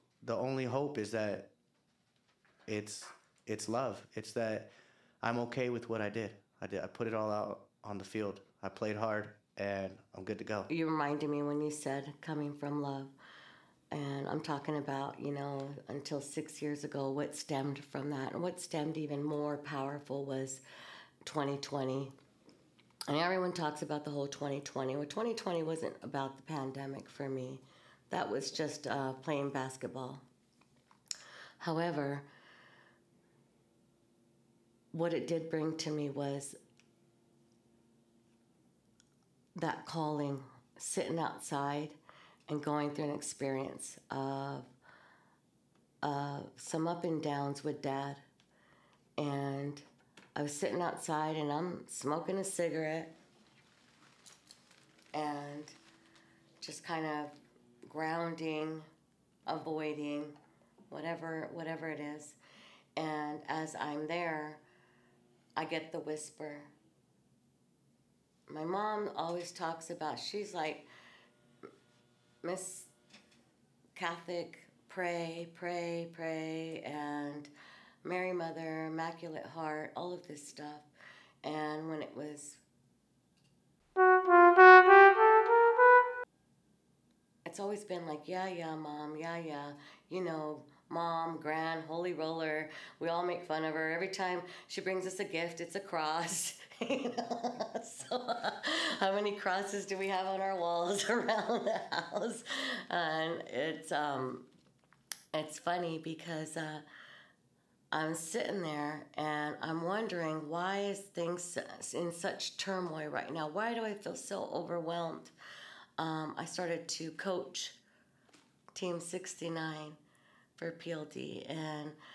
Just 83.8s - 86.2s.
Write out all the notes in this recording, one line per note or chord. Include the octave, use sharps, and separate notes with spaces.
F#4
F4
F#4
G4
A4
A#4
B4